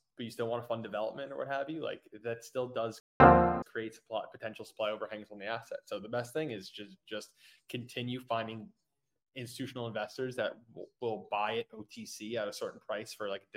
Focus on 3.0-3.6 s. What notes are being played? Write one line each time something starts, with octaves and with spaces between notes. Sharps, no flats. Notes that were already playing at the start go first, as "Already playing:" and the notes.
D#2 D3 F3 C4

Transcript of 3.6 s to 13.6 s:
create supply, potential supply overhangs on the asset. So the best thing is just just continue finding institutional investors that will, will buy it OTC at a certain price for like a